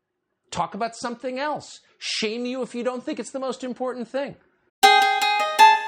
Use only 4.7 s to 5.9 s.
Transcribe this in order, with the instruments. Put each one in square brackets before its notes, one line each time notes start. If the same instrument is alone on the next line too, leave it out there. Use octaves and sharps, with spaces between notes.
[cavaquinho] G#4 G5
G#4
G#4
D#5
G#4 A5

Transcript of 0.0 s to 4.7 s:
Talk about something else. Shame you if you don't think it's the most important thing.